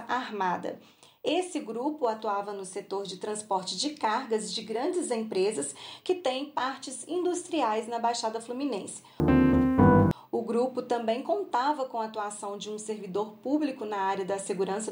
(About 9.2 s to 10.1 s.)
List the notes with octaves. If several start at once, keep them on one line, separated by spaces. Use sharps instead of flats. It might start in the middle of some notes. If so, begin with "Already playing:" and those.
Already playing: D#2 D3 F3
C4
C4
G#1 G2 E3 B3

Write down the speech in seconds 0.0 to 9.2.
armada. Esse grupo atuava no setor de transporte de cargas de grandes empresas que têm partes industriais na Baixada Fluminense.